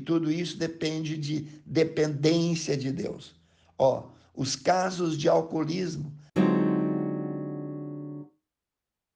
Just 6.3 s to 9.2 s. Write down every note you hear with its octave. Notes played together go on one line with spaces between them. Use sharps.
D3 F#3 G#3 C4 D#4 F4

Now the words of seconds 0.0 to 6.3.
tudo isso depende de dependência de Deus. Ó, os casos de alcoolismo,